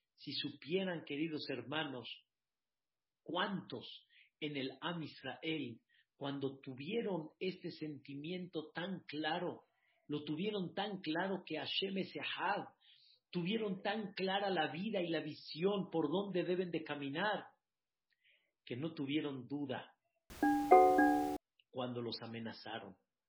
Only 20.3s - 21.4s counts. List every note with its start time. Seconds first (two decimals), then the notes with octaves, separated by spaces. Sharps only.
20.43 D4
20.71 F#4 A4 C5 F#5
20.98 D4